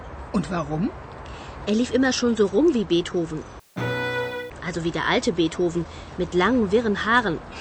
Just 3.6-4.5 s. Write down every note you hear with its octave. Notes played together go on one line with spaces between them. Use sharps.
B1 F#2 B4